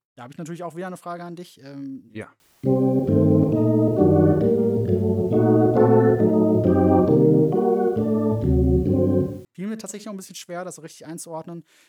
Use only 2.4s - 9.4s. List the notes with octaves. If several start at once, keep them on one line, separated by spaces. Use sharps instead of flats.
C3 G3 C4
G2 D#3 A3 C4
A#2 A3 D#4
F#2 D#3 G3 D4 F#4
A2 G3 A#3
G2 F#3 A3
A#2 A3 D#4 F#4
A#2 A3 C4 F#4 A4
A2 F#3 A3 D#4
F#2 F#3 C4 D#4 G4
C3 D#3 G3 A#3
G3 A#3 F#4
A2 A3 D4
D2 C3 F#3
G2 D3 F#3 C4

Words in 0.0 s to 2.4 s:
Da habe ich natürlich auch wieder eine Frage an dich. Ähm, ja.